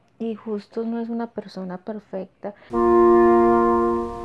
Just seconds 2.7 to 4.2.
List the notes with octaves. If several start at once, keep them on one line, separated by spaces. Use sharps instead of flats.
A#3 F4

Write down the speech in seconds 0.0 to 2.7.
y justos no es una persona perfecta,